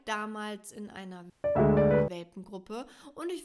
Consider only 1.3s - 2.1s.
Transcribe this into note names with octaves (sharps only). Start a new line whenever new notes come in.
D5
D2 D3 G#3 E5
D5
B4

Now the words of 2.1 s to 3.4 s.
Welpengruppe und ich